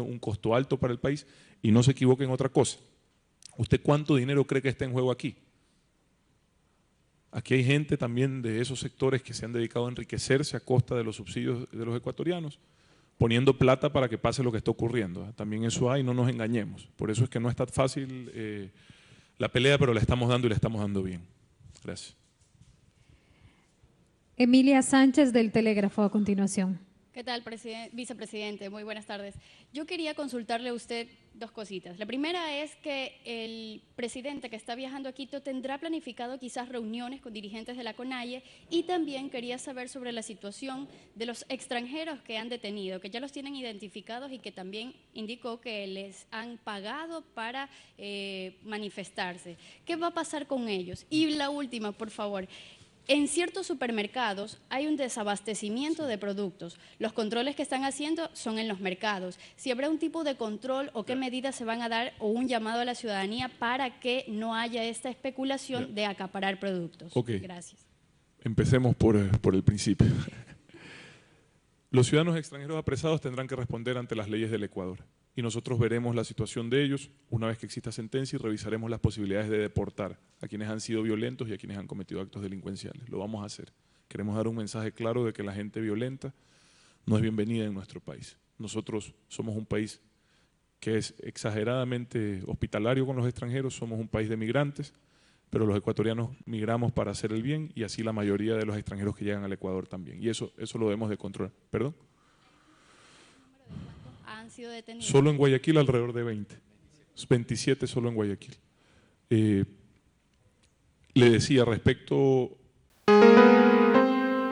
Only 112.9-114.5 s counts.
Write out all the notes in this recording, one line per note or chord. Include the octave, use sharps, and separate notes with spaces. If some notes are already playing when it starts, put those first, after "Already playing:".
G#3 G#4
A#3 A#4
B3 B4
C4 C5